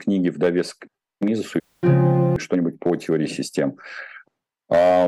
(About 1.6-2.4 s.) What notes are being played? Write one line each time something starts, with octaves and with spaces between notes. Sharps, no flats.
C#3 F3 G#3 C4 F4